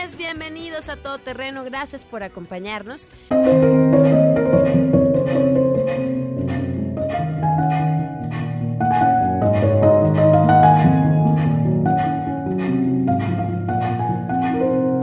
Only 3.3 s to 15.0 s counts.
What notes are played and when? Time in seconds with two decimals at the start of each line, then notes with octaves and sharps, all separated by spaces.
3.31 C4 D#5
3.46 C5
3.51 D#3
3.62 A#4
3.71 C4
3.93 D#3 C#5
4.12 A#3 D#5
4.33 D#3 A#4
4.45 C5
4.53 F2 C#5
4.74 F2
4.93 F2 C#5
5.14 C#3 C5
5.35 C#3 C#5
5.55 C#3 C5
5.75 A#3 C5
5.96 C3
6.17 C3
6.36 F#2
6.56 F#2
6.77 G#3
6.97 C#4 D#5
7.13 F5
7.18 D#3
7.38 D#3 G#5
7.58 C#4 F#5
7.79 D#3
7.99 D#3
8.19 A#2
8.40 A#2
8.61 A#2
8.80 A#3 F#5
8.91 G#5
9.01 C#4 F#5
9.21 F#2
9.41 G#2 D#5
9.62 G#2 C#5
9.82 G#2 D#5
10.02 D#3
10.18 D#5
10.23 D#4
10.33 F5
10.44 A#3 F#5
10.63 D#3 G#5
10.84 F2
11.04 D#3
11.25 A#3
11.46 A#2
11.65 F#3
11.85 C#4 F#5
12.06 C#4
12.27 C#4
12.46 F#3
12.67 C3
12.87 F#3
13.07 G#2 F5
13.28 F3
13.38 F5
13.48 F3
13.68 A#2 F#5
13.89 A#2
13.99 G#5
14.09 F3
14.29 C4 F#5
14.50 D#4 A#4
14.61 C5
14.70 C3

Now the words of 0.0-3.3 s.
Bienvenidos a Todo Terreno. Gracias por acompañarnos.